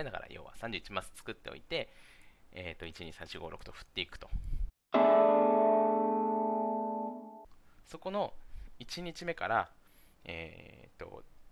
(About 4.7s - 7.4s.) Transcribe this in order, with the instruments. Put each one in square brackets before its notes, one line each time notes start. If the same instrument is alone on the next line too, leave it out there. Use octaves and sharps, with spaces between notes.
[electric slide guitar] A3 B3 D4 G#4 D5 E5